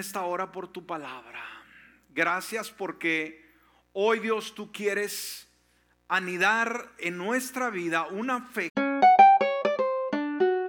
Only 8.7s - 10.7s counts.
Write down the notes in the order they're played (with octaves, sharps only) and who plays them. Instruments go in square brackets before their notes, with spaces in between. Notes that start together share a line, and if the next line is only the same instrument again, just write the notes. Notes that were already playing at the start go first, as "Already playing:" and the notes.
[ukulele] C#4
F#5
G5
C#5
D5
C5
D4
F#4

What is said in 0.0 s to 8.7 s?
esta hora por tu palabra. Gracias porque hoy Dios tú quieres anidar en nuestra vida una fe